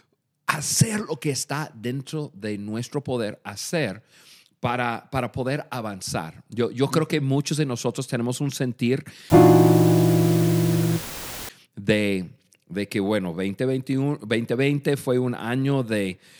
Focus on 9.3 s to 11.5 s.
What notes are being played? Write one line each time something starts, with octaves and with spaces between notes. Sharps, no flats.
A#2 E3 D4 D#4 F4 F#4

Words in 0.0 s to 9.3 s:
hacer lo que está dentro de nuestro poder hacer para, para poder avanzar. Yo, yo creo que muchos de nosotros tenemos un sentir